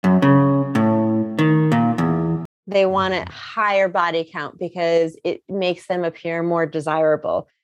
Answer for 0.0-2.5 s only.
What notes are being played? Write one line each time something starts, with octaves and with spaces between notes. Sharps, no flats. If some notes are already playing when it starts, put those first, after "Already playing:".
F#2
C#3
A2
D#3
A#2
E2